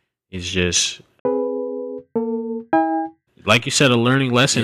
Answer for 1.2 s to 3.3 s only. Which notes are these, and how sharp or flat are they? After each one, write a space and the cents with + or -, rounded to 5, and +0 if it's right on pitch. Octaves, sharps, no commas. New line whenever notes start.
C4 +0 G#4 +0 B4 +0
A#3 +0 A4 +35
E4 -40 G#5 -45